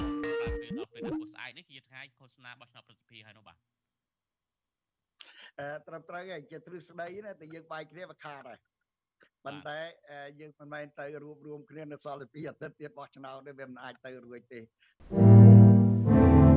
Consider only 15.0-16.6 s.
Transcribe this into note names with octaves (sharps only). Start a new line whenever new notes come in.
A2 E3 G3 A#3
E2 D3 A3 C4